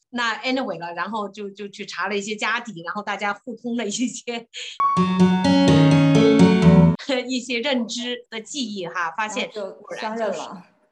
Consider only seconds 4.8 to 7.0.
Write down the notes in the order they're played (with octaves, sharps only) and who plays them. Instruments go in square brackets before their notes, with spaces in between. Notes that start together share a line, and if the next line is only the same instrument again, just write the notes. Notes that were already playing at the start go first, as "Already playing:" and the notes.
Already playing: [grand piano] C#6
[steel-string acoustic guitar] F#3
F#3
C#4
D#3
C#4
A3
F#3
E2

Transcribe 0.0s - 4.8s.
那 anyway 了，然后就就去查了一些家底，然后大家互通了一些